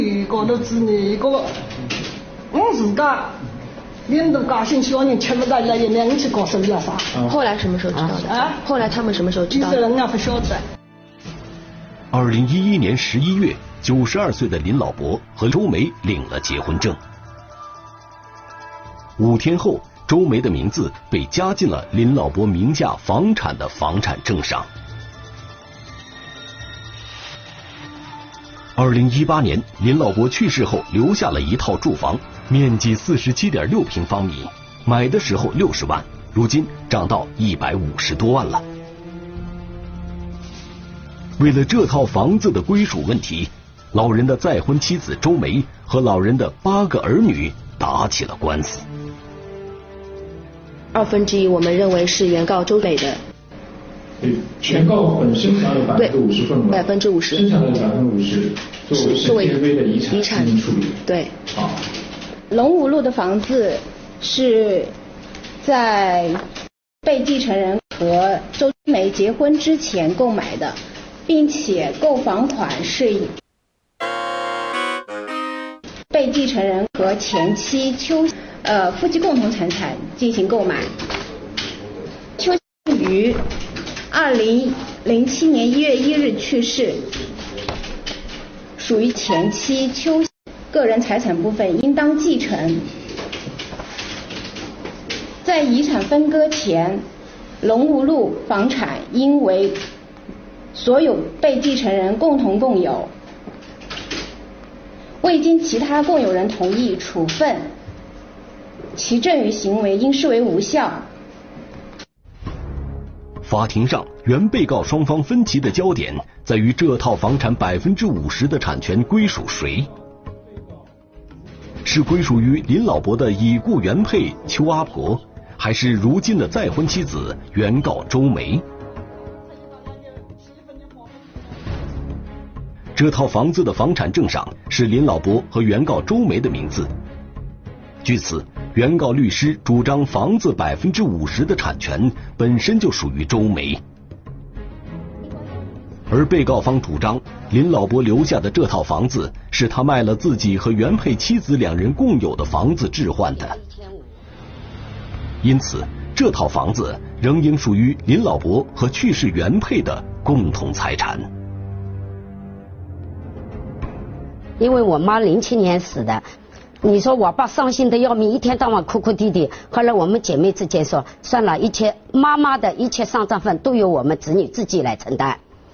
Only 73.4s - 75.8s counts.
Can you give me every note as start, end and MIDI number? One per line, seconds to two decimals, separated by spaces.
74.00 74.72 46
74.00 74.72 51
74.00 74.72 60
74.00 74.72 72
74.00 74.72 73
74.00 74.72 77
74.74 74.97 59
74.74 74.97 64
74.74 74.97 66
74.74 74.97 72
74.74 74.97 73
75.08 75.23 44
75.27 75.72 60
75.27 75.72 63